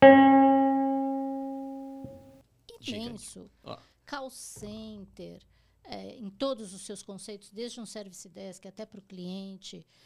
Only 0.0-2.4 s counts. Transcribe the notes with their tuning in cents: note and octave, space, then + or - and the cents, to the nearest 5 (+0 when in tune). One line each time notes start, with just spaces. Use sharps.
C#4 -40